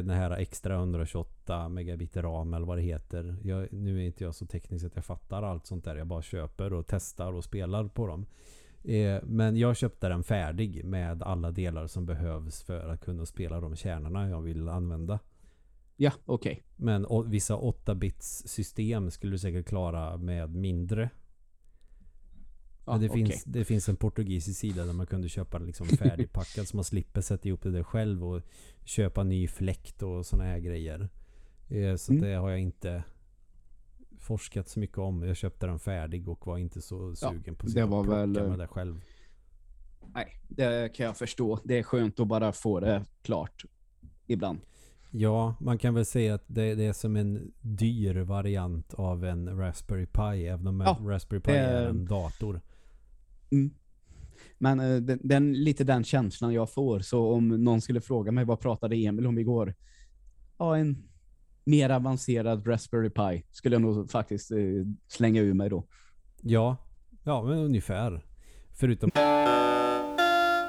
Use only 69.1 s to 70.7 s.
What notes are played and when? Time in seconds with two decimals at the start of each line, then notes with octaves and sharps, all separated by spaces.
69.15 D3 D4 G#5
69.46 B2
70.18 F4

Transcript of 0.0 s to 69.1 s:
den här extra 128 megabit ram eller vad det heter. Jag, nu är inte jag så teknisk att jag fattar allt sånt där. Jag bara köper och testar och spelar på dem. Eh, men jag köpte den färdig med alla delar som behövs för att kunna spela de kärnorna jag vill använda. ja, okej. Men å, vissa 8-bits system skulle du säkert klara med mindre. Ja, Men det, okej. finns, det finns en portugisisk sida där man kunde köpa liksom färdigpackad så man slipper sätta ihop det där själv och köpa ny fläkt och såna här grejer. Eh, Så Mm. det har jag inte forskat så mycket om. Jag köpte den färdig och var inte så sugen på att det var och väl, eh, med det själv. Nej, det kan jag förstå. Det är skönt att bara få det klart ibland. Ja, man kan väl säga att det, det är som en dyr variant av en Raspberry Pi. Även om Ja, Raspberry Pi är eh, en dator. Mm. Men eh, den, den, lite den känslan jag får. Så om någon skulle fråga mig vad pratade Emil om igår? Ja, en mer avancerad Raspberry Pi skulle jag nog faktiskt eh, slänga ur mig då. Ja, Ja, men ungefär. Förutom